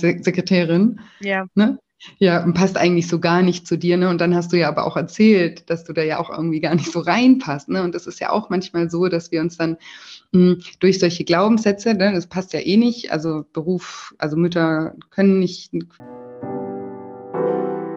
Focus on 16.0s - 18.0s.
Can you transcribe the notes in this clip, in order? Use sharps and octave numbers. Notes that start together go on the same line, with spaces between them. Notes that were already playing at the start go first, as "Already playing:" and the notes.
Already playing: B2 D4
B2 G3 D4
E3 G3 C4 F#4 A4